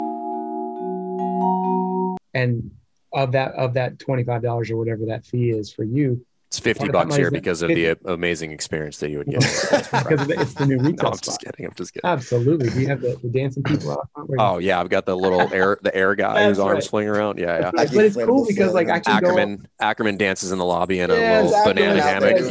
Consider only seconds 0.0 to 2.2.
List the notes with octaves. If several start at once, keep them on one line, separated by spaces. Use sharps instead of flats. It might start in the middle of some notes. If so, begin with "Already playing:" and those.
Already playing: A#3 D#4 F#4 F5 G#5
A#3 D#4 F#4
F#3 B3 F#4
F#3 B3 F#4 F5 G#5
F#5 A#5
F#3 B3 F#4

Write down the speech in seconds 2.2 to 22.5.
And of that of that twenty five dollars or whatever that fee is for you, it's fifty bucks here because of 50. the amazing experience that you would get. because it's the new retail. No, I'm just kidding. I'm just kidding. Absolutely. Do you have the, the dancing people out front? Oh yeah, I've got the little air the air guy whose arms right. swing around. Yeah, yeah. But it's cool because like I can Ackerman go Ackerman dances in the lobby in a yeah, little banana hammock.